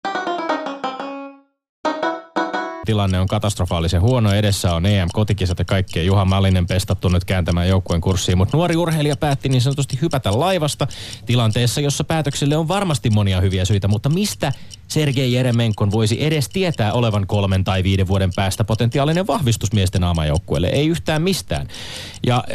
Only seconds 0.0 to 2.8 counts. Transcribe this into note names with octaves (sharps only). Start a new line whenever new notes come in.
G4
F#4
F4
E4
C#4 D#4
C#4
C4
C#4
C#4 D#4
E4 F#4
E4 F#4
E4 F#4